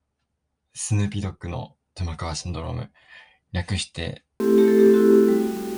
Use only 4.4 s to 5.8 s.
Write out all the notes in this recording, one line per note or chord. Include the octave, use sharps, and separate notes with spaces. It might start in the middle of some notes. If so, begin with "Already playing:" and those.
Already playing: A3 C4 E4 G4 A4
A3 G4
A4
G4
C4 E4 F#4
G3